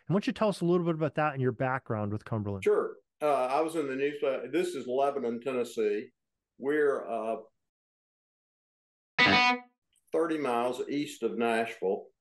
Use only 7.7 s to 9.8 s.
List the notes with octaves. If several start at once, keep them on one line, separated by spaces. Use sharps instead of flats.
B3
G2
B3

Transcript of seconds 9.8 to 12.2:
30 miles east of Nashville.